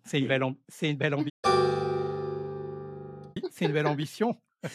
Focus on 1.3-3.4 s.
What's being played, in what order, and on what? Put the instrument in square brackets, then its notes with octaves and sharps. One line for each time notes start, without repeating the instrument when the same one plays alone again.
[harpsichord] D2 G2 F#4 G4 D6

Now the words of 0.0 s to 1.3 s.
C'est une belle, c'est une belle,